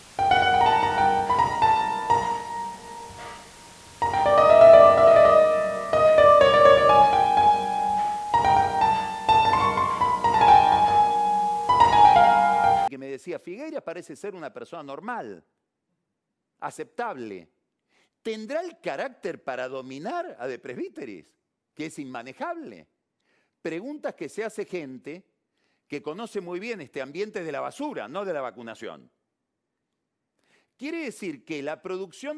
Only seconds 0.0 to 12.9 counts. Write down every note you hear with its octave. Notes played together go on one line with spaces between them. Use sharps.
G5
F#5
F#5
G5
A#5
A5
A#5
G5
B5
A#5
A5
A#5
A#5
G5
D5
D#5
E5
E5
D5
D5
E5
D#5
D5
D#5
D#5
D5
C#5
D5
C#5
D5
G#5
G5
G#5
A#5
G5
G5
A5
A5
A5
C6
C#6
C6
B5
A#5
A5
G#5
G5
G#5
G#5
B5
A#5
G#5
G5
F5
G5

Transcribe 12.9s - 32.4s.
que me decía, Figueiras parece ser una persona normal, aceptable. ¿Tendrá el carácter para dominar a De Presbíteris, que es inmanejable? Preguntas que se hace gente que conoce muy bien este ambiente de la basura, no de la vacunación. Quiere decir que la producción